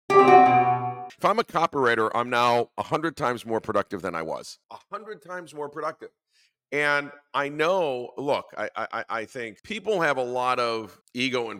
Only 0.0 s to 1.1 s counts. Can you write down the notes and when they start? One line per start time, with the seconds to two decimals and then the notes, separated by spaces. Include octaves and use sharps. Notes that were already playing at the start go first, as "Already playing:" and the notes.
0.10 G4
0.19 C4
0.28 F#4
0.46 B2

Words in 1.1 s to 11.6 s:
If I'm a copywriter, I'm now a 100 times more productive than I was. A 100 times more productive. And I know, look, I, I, I think people have a lot of ego and